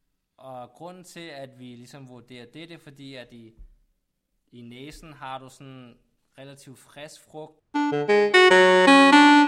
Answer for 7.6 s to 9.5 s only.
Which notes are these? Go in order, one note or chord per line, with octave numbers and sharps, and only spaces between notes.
D4
D3
G#3
F#4
F#3
C#4
D4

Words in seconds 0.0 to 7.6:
og grunden til, at vi ligesom vurderer det, det er fordi, at i, i næsen har du sådan relativt frisk frugt.